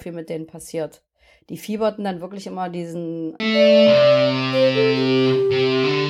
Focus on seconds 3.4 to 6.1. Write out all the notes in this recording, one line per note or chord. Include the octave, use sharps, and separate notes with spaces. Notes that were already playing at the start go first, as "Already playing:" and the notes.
Already playing: A3
D5
C3
C5
A4
G4
C3
D3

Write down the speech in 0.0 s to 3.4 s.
viel mit denen passiert. Die fieberten dann wirklich immer diesen